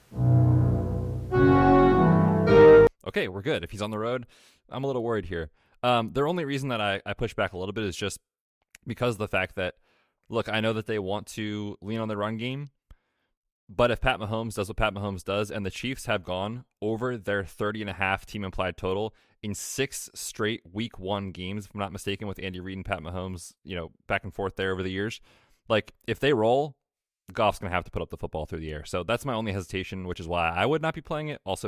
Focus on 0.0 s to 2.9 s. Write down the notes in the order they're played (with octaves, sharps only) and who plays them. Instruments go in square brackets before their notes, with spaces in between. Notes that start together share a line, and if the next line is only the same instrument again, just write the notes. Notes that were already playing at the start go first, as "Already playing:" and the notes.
[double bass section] F#1 B1
[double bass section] F#1 C#4 [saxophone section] F#4
[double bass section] G2 E3 A3
[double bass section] G#1 [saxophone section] D#4 G4 A#4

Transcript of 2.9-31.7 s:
okay, we're good." If he's on the road, I'm a little worried here. Um, the only reason that I, I push back a little bit is just because of the fact that, look, I know that they want to lean on the run game, but if Pat Mahomes does what Pat Mahomes does, and the Chiefs have gone over their 30 and a half team implied total in six straight week one games, if I'm not mistaken, with Andy Reid and Pat Mahomes, you know, back and forth there over the years. Like, if they roll, Goff's going to have to put up the football through the air. So that's my only hesitation, which is why I would not be playing it, also